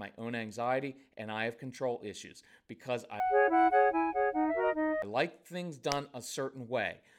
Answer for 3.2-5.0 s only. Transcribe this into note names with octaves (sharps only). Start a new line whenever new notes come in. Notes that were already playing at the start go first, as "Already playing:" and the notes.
Already playing: F#5
G#4 C#5
E4 F#5
G#4 C#5 F#5
E4 G#5
G#4 C#5 F#5
D#4 F#5
E5
F#4 A#4
D#5
D#4 D#5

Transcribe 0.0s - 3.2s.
my own anxiety and I have control issues because I